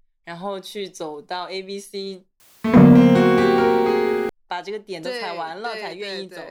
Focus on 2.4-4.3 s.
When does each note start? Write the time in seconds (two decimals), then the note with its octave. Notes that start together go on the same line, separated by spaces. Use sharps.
2.64 A3
2.74 D3 F#3 A#3 B3
2.95 C4
3.15 F#4
3.38 G4
3.58 A#4
3.86 G#4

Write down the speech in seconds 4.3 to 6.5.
把这个点都踩完了才愿意走。